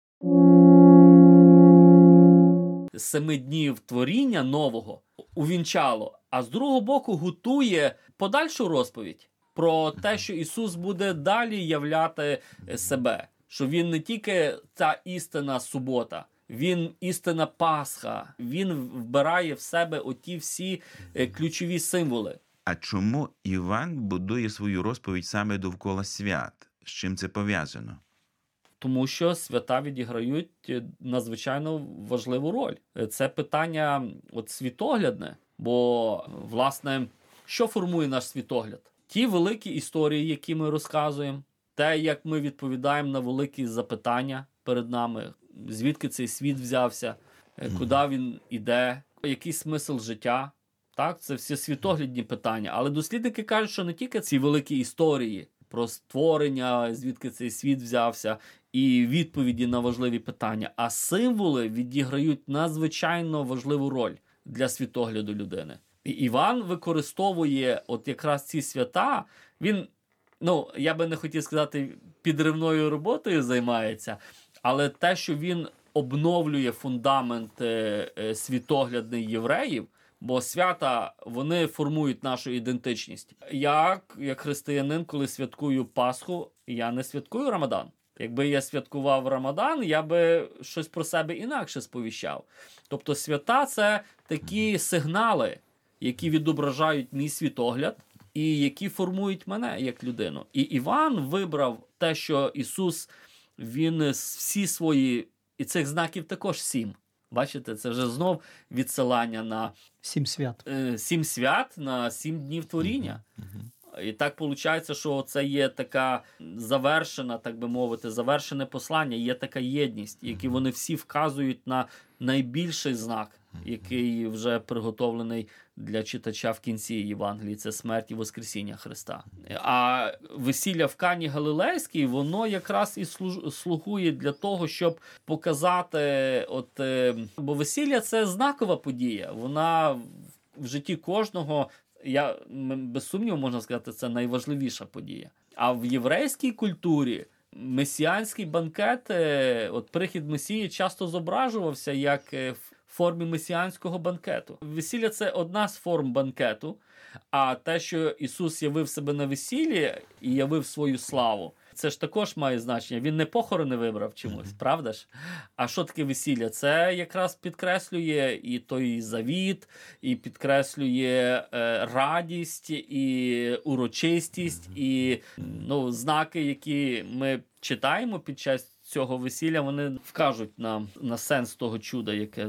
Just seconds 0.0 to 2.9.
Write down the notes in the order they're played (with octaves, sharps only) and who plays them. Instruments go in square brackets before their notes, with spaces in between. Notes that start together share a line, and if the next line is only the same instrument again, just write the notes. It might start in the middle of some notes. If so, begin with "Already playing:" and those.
[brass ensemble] F3 C#4